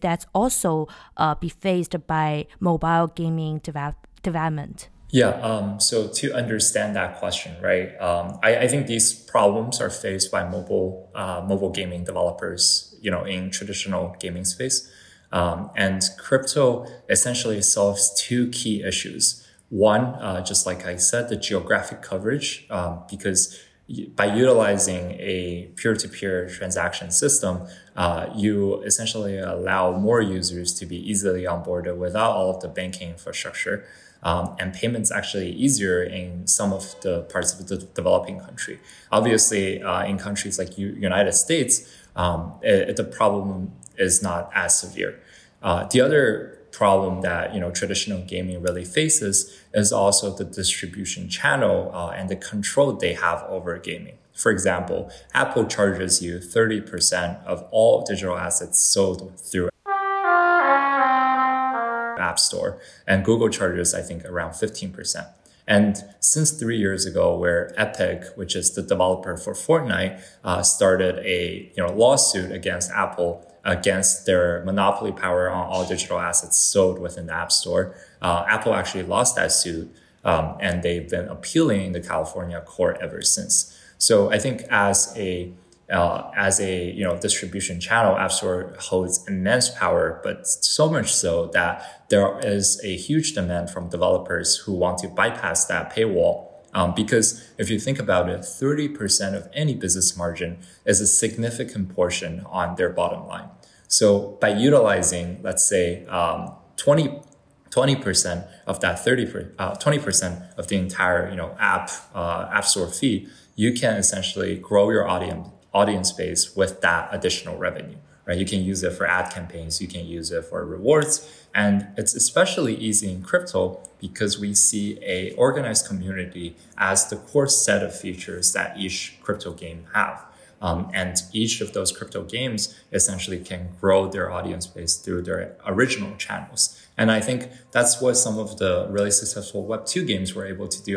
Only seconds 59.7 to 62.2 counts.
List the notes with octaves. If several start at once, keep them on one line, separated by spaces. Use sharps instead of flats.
G4
F4
C#4
C4
C4
A#3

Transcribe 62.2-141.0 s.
App Store, and Google charges, I think, around 15%. And since three years ago, where Epic, which is the developer for Fortnite, uh, started a you know lawsuit against Apple against their monopoly power on all digital assets sold within the App Store, uh, Apple actually lost that suit, um, and they've been appealing in the California court ever since. So I think as a uh, as a you know distribution channel, App Store holds immense power, but so much so that there is a huge demand from developers who want to bypass that paywall. Um, because if you think about it, 30% of any business margin is a significant portion on their bottom line. So by utilizing, let's say, um, 20, 20% of that 30, uh, 20% of the entire, you know, app, uh, app store fee, you can essentially grow your audience audience base with that additional revenue, right? You can use it for ad campaigns, you can use it for rewards. And it's especially easy in crypto because we see a organized community as the core set of features that each crypto game have. Um, and each of those crypto games essentially can grow their audience base through their original channels. And I think that's what some of the really successful Web2 games were able to do